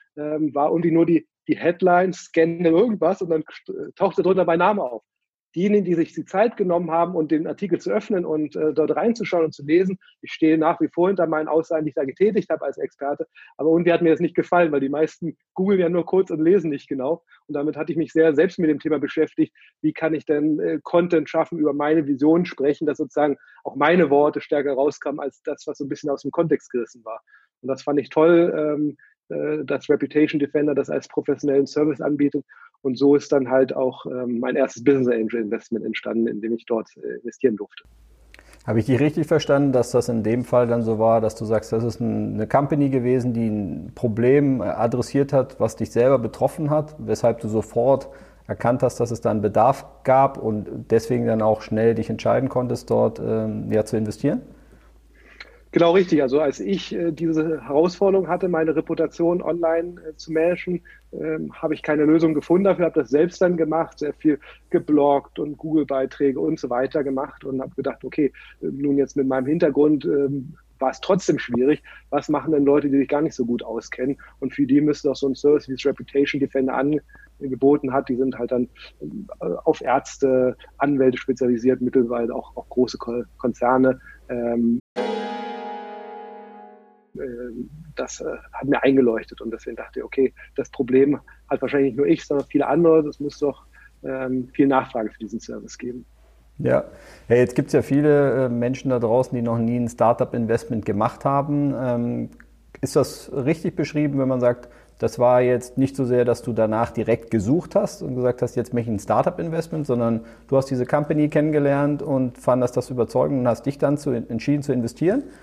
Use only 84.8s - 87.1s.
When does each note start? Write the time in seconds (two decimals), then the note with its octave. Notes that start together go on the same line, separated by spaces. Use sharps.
84.96 G#3 A3 B3 G4 G#4 A#4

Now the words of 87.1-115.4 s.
das äh, hat mir eingeleuchtet und deswegen dachte ich, okay, das Problem hat wahrscheinlich nicht nur ich, sondern viele andere. Es muss doch ähm, viel Nachfrage für diesen Service geben. Ja, hey, jetzt gibt es ja viele äh, Menschen da draußen, die noch nie ein Startup-Investment gemacht haben. Ähm, ist das richtig beschrieben, wenn man sagt, das war jetzt nicht so sehr, dass du danach direkt gesucht hast und gesagt hast, jetzt möchte ich ein Startup-Investment, sondern du hast diese Company kennengelernt und fandest das überzeugend und hast dich dann zu, entschieden zu investieren?